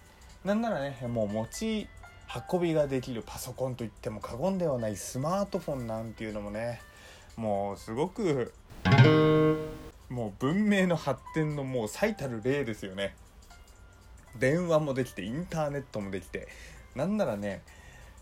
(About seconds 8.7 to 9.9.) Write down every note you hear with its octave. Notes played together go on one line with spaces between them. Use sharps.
F#2
C#3
C3
D#3